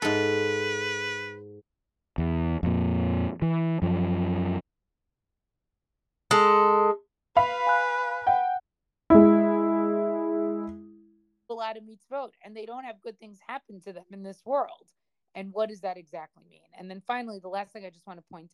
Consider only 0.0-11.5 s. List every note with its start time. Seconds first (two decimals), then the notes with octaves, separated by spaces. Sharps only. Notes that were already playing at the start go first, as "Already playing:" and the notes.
0.02 G#2 A4 B4
2.18 E2
2.63 F2 A#2
3.42 E3
3.82 F#2 F3
6.31 G#3 A4
7.37 B4 F5 B5
7.67 G#5 F#6
8.27 F#5 G5
9.10 G#3 E4